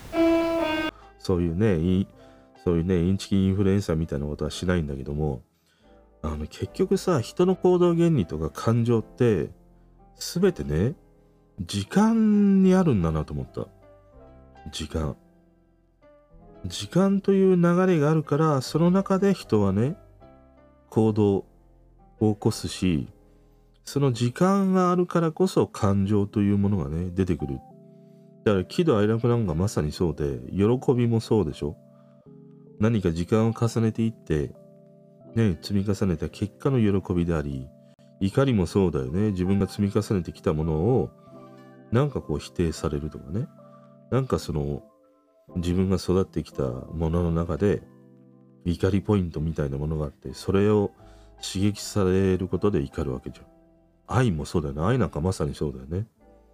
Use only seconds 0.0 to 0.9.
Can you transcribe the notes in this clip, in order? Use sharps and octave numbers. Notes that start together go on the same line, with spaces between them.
E4
D#4